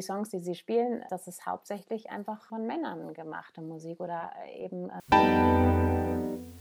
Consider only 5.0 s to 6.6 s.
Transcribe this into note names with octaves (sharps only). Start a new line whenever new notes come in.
F2 G3 B3 D#4 G5 A5 B5